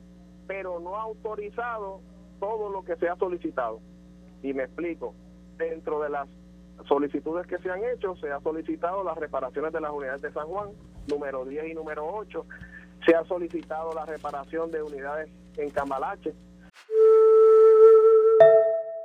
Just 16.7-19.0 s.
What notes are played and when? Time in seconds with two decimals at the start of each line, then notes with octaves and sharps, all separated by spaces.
16.90 A4
18.40 E5